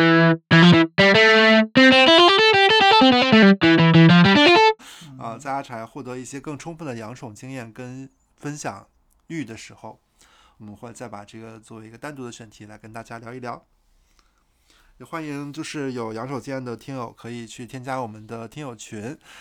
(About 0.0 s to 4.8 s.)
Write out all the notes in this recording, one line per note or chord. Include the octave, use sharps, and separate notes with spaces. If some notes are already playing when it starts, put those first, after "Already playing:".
Already playing: E3
E3
F3
E3
G3
A3
C4
C4
E4
F4
G4
A4
G4
A4
G4
A4
C4
B3
C4
A3
G3
E3
E3
E3
F3
G3
D4
F4
A4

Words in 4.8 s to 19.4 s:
啊，在阿柴获得一些更充分的养宠经验跟分享欲的时候，我们会再把这个作为一个单独的选题来跟大家聊一聊。也欢迎就是有养手经验的听友可以去添加我们的听友群，